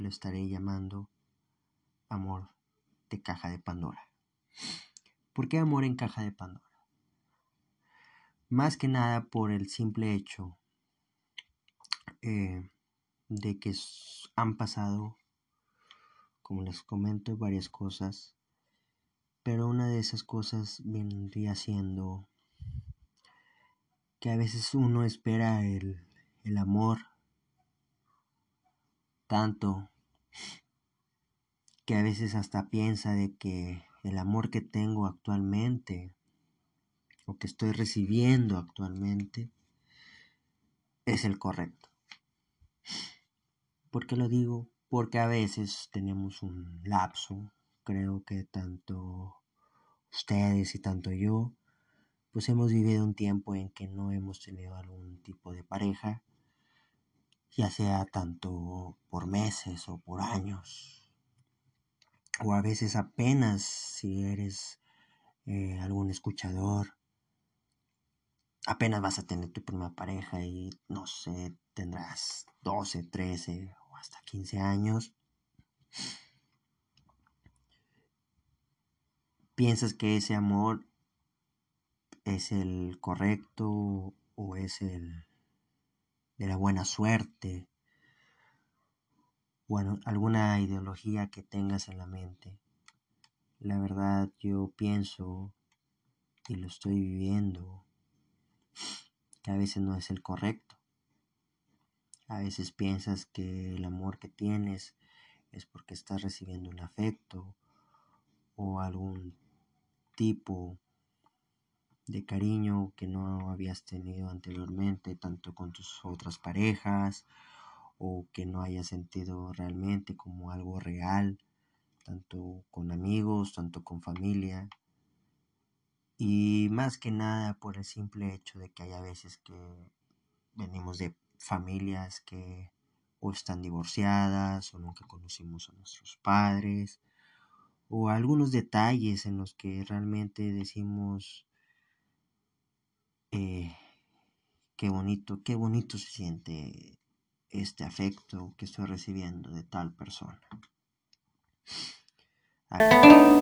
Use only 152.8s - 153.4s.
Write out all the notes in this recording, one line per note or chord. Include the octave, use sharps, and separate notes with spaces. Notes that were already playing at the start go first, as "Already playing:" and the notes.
Already playing: A3
B3
D4
D#4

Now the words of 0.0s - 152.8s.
lo estaré llamando amor de caja de Pandora. ¿Por qué amor en caja de Pandora? Más que nada por el simple hecho eh, de que han pasado como les comento, varias cosas, pero una de esas cosas vendría siendo que a veces uno espera el, el amor tanto que a veces hasta piensa de que el amor que tengo actualmente o que estoy recibiendo actualmente es el correcto. ¿Por qué lo digo? Porque a veces tenemos un lapso, creo que tanto ustedes y tanto yo, pues hemos vivido un tiempo en que no hemos tenido algún tipo de pareja, ya sea tanto por meses o por años, o a veces apenas si eres eh, algún escuchador, apenas vas a tener tu primera pareja y no sé, tendrás 12, 13 hasta 15 años, piensas que ese amor es el correcto o es el de la buena suerte, bueno, alguna ideología que tengas en la mente. La verdad yo pienso y lo estoy viviendo que a veces no es el correcto. A veces piensas que el amor que tienes es porque estás recibiendo un afecto o algún tipo de cariño que no habías tenido anteriormente, tanto con tus otras parejas o que no hayas sentido realmente como algo real, tanto con amigos, tanto con familia. Y más que nada por el simple hecho de que hay a veces que venimos de familias que o están divorciadas o nunca conocimos a nuestros padres o algunos detalles en los que realmente decimos eh, qué bonito, qué bonito se siente este afecto que estoy recibiendo de tal persona. A